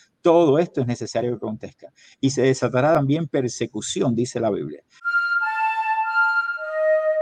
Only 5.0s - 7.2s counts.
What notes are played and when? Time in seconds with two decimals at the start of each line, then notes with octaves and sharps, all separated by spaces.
5.02 F6
5.42 A5
6.06 F6
6.59 D#5